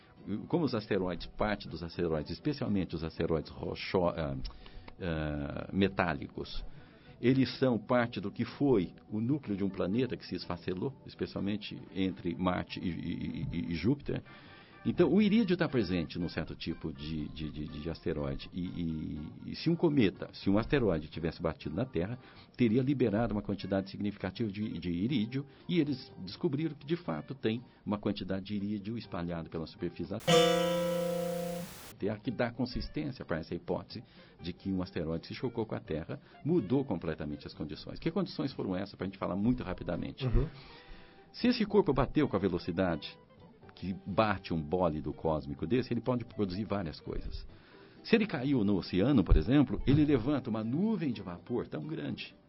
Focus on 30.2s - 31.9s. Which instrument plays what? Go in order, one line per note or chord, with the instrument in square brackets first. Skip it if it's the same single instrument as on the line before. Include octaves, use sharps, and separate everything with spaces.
[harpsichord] F3 E4 B4 D6